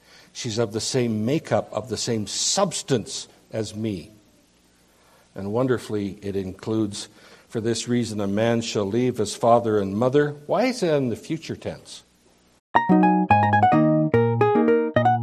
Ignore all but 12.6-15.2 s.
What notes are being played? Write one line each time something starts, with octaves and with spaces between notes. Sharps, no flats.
A#5
F#3 D#4
G#5
G#2 G#5
A#5
G#5
F#5
D#3 A#3 D#4 D#5
A#2 A#4
G#4
A#3 D#4
A#4
A#2 D#5
F#5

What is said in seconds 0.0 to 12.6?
She's of the same makeup, of the same substance as me. And wonderfully, it includes, for this reason, a man shall leave his father and mother. Why is it in the future tense?